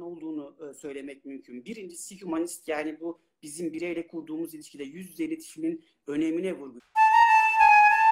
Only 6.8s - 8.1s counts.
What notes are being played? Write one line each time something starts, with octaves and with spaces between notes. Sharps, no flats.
A5
A#5
A5
G#5
A5